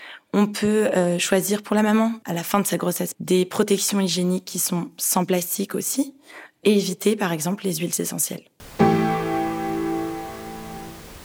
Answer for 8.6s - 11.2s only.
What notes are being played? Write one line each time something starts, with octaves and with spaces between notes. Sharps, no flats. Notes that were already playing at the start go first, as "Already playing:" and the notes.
A2 E3 A3 G4